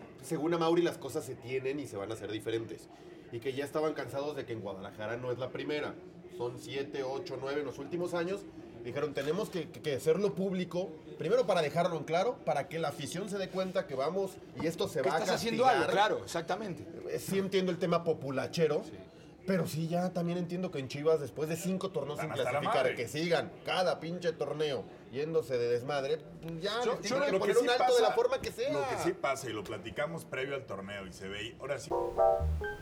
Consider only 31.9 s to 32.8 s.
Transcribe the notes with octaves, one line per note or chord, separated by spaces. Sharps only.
F4 G4 A#4 B4 C#5
F#4 G4 A#4 D5 E5 G5
D#2
G#4 G6